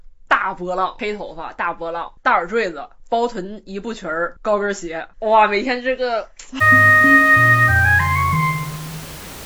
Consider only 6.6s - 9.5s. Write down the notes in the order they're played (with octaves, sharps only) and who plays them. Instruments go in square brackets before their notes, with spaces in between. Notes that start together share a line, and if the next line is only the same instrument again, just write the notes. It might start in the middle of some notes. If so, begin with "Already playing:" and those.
Already playing: [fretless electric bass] G#2 [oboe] D#5
[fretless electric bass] C4
C#4
A#2
[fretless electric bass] F2 [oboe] G5
[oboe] G#5
[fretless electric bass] C#3 [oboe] C6
[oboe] C#6
[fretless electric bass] D#3 [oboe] C6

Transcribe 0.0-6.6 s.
大波浪，黑头发，大波浪，大耳坠子，包臀一步裙儿，高跟鞋，哇，每天这个